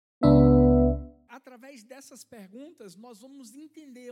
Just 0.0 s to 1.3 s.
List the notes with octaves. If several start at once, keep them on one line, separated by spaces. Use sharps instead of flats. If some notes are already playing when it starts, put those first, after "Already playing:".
C#2 B3 D4 E5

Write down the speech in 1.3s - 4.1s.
através dessas perguntas nós vamos entender